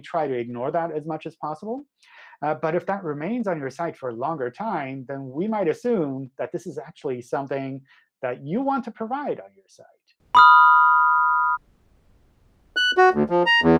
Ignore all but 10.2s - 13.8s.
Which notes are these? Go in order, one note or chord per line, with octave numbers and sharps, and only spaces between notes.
B5 D#6 F6
F#6
F#4
D2
F3
A#5
E2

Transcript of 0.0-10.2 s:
try to ignore that as much as possible. Uh, but if that remains on your site for a longer time, then we might assume that this is actually something that you want to provide on your site.